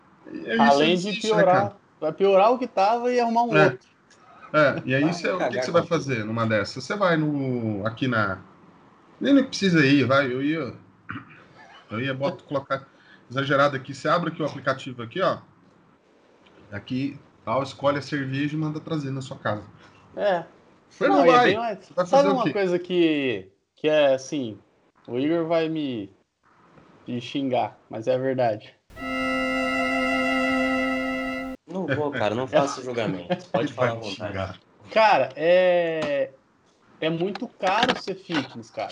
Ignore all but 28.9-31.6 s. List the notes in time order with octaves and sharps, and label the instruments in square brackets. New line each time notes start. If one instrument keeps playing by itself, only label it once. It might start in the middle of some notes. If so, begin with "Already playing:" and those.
[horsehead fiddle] C4 [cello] E5 F5